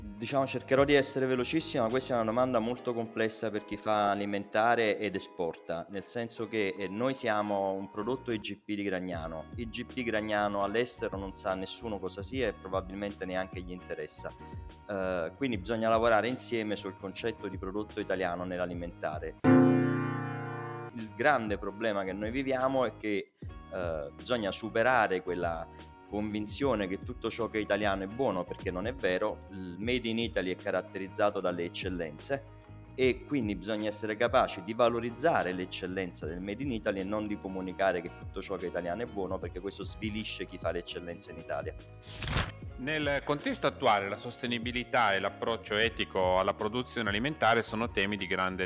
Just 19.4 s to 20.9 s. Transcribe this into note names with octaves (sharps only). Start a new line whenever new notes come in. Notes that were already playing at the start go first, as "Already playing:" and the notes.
A#2 D3 C4